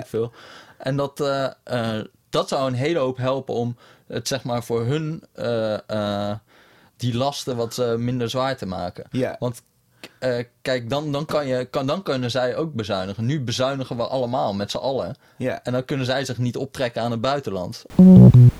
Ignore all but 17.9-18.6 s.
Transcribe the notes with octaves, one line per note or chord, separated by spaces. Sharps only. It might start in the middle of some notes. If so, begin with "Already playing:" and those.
F#3
B2
B2